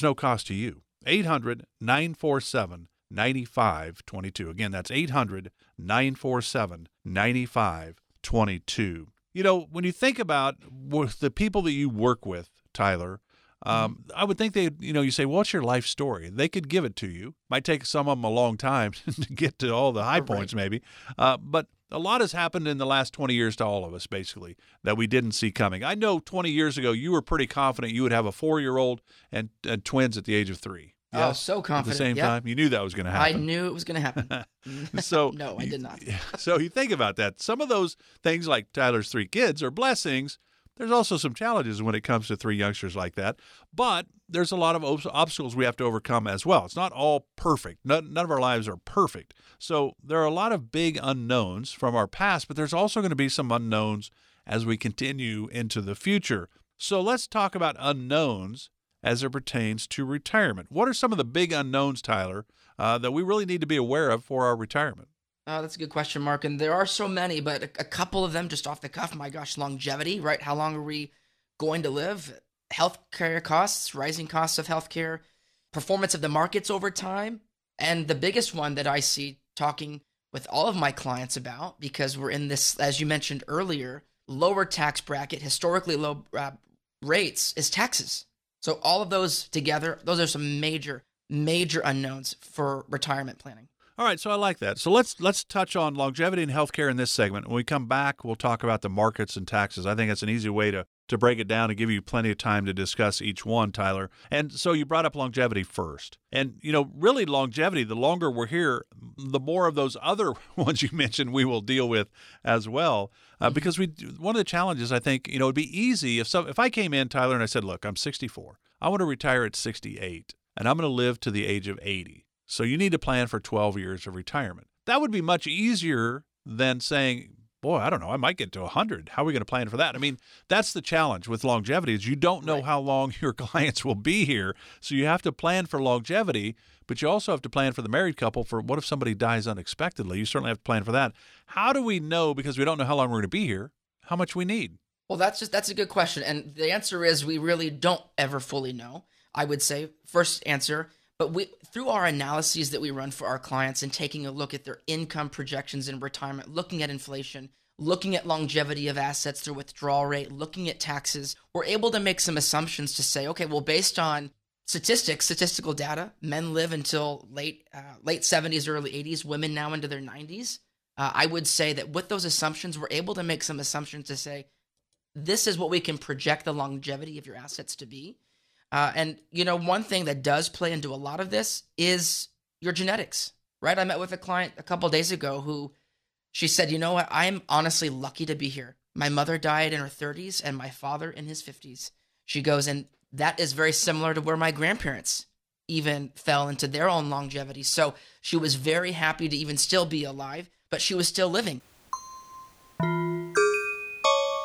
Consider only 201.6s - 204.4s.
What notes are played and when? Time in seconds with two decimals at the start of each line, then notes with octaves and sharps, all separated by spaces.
201.93 C6
202.80 E3 F4
203.35 G#4 D6 F6 G6
203.54 D#7
204.04 C#5 D#5 A5 C#6 D6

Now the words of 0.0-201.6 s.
no cost to you. 800 947 9522. Again, that's 800 947 9522. You know, when you think about the people that you work with, Tyler, um, I would think they, you know, you say, "What's your life story?" They could give it to you. Might take some of them a long time to get to all the high right. points, maybe. Uh, but a lot has happened in the last 20 years to all of us, basically, that we didn't see coming. I know 20 years ago you were pretty confident you would have a four-year-old and, and twins at the age of three. Oh, so confident. At the same yep. time, you knew that was going to happen. I knew it was going to happen. Mm-hmm. so no, I did not. so you think about that. Some of those things, like Tyler's three kids, are blessings. There's also some challenges when it comes to three youngsters like that, but there's a lot of obstacles we have to overcome as well. It's not all perfect. None, none of our lives are perfect. So there are a lot of big unknowns from our past, but there's also going to be some unknowns as we continue into the future. So let's talk about unknowns as it pertains to retirement. What are some of the big unknowns, Tyler, uh, that we really need to be aware of for our retirement? Oh, that's a good question, Mark. And there are so many, but a, a couple of them just off the cuff. My gosh, longevity, right? How long are we going to live? Healthcare costs, rising costs of healthcare, performance of the markets over time. And the biggest one that I see talking with all of my clients about, because we're in this, as you mentioned earlier, lower tax bracket, historically low uh, rates, is taxes. So all of those together, those are some major, major unknowns for retirement planning. All right, so I like that. So let's let's touch on longevity and healthcare in this segment. When we come back, we'll talk about the markets and taxes. I think that's an easy way to to break it down and give you plenty of time to discuss each one, Tyler. And so you brought up longevity first. And you know, really longevity, the longer we're here, the more of those other ones you mentioned we will deal with as well. Uh, mm-hmm. because we one of the challenges I think, you know, it'd be easy if some if I came in Tyler and I said, "Look, I'm 64. I want to retire at 68 and I'm going to live to the age of 80." So you need to plan for 12 years of retirement. That would be much easier than saying, boy, I don't know, I might get to 100. How are we going to plan for that? I mean, that's the challenge with longevity is you don't know right. how long your clients will be here. So you have to plan for longevity, but you also have to plan for the married couple for what if somebody dies unexpectedly? You certainly have to plan for that. How do we know because we don't know how long we're going to be here, how much we need? Well, that's just that's a good question and the answer is we really don't ever fully know. I would say first answer but we, through our analyses that we run for our clients and taking a look at their income projections in retirement, looking at inflation, looking at longevity of assets, their withdrawal rate, looking at taxes, we're able to make some assumptions to say, okay, well, based on statistics, statistical data, men live until late uh, late 70s, early 80s, women now into their 90s. Uh, I would say that with those assumptions, we're able to make some assumptions to say, this is what we can project the longevity of your assets to be. Uh, and you know, one thing that does play into a lot of this is your genetics, right? I met with a client a couple days ago who she said, "You know what? I'm honestly lucky to be here. My mother died in her 30s and my father in his 50s." She goes, and that is very similar to where my grandparents even fell into their own longevity. So she was very happy to even still be alive, but she was still living.